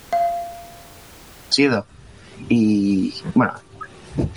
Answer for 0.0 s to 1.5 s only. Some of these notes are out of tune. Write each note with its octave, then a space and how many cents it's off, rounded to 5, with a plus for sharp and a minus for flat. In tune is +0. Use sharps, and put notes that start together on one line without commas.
F5 -20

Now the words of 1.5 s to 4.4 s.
sido. Y bueno.